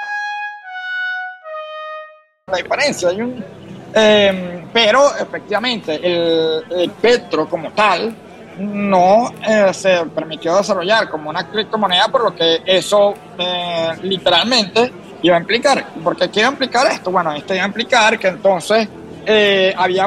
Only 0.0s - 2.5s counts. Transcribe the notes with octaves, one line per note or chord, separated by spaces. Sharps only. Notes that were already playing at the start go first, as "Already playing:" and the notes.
Already playing: G#5
F#5
D#5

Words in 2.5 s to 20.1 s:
la diferencia. Hay un, eh, pero efectivamente, el, el petro como tal no eh, se permitió desarrollar como una criptomoneda, por lo que eso eh, literalmente iba a implicar. Porque ¿qué iba a implicar esto? Bueno, esto iba a implicar que entonces eh, había